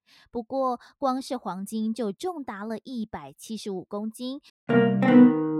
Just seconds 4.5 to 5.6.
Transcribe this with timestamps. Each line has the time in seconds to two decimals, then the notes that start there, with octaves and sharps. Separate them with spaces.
4.69 C2 A#3
5.02 C4
5.08 D#3 B3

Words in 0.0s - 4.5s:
不过，光是黄金就重达了一百七十五公斤。